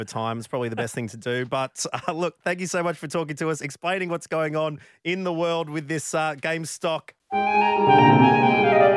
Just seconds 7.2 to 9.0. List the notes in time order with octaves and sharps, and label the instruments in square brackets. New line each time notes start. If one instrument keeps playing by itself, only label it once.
[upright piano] G#3 [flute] G5
[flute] G#5
[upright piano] G#3
[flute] A#5
[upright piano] G3
[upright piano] D3 [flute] G5
[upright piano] A#2 [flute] A#5
[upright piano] D3
C3
[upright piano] A#3 [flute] G#5
[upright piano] G#3
[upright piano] G#3 [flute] G5
[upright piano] G3
[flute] F5
D#5
D5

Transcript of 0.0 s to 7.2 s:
time. It's probably the best thing to do. But uh, look, thank you so much for talking to us, explaining what's going on in the world with this uh, game stock,